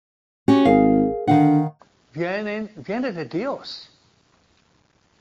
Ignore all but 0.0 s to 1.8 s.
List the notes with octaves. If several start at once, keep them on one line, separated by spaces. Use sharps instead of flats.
C#4 F#4 G4
G#1 G#4 A#4 F5
D3 D#3 F5 F#5